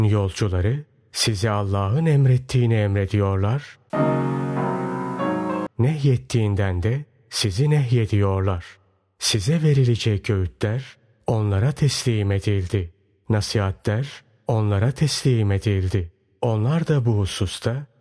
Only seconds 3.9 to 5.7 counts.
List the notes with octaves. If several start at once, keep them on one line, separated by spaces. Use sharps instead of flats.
D#2 C#3 F#3 D#5
C2 C3 F#3
G#2 F#3 C#5
C5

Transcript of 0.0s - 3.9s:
yolcuları size Allah'ın emrettiğini emrediyorlar,